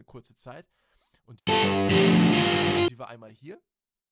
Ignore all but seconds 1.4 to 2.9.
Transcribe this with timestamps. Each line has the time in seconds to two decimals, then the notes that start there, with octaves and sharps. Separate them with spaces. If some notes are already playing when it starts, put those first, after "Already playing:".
1.48 G2 A4
1.91 D3 F3 A3 G4
2.32 G2 F4